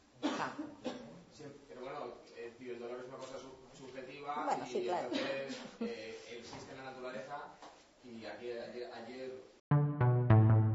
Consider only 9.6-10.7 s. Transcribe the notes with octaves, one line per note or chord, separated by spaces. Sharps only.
D3
B2
A2
A2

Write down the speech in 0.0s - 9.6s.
Ah. Sí, pero bueno, eh, el dolor es una cosa subjetiva bueno, y sí, claro. entonces eh, existe en la naturaleza y ayer, ayer, ayer